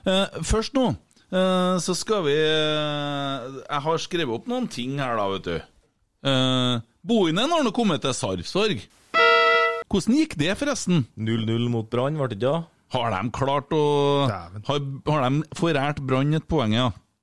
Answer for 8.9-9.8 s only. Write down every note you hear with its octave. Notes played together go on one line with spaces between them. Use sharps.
A#4 E5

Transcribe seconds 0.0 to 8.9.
Uh, først nå, uh, så skal vi uh, Jeg har skrevet opp noen ting her, da, vet du. Uh, Bohinen har nå kommet til Sarpsborg.